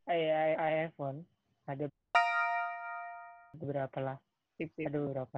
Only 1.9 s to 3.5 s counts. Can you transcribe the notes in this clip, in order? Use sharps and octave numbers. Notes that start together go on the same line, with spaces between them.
F5 A#5 D#6 F6 A#6 D7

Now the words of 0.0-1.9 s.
I, I, I have one. Ada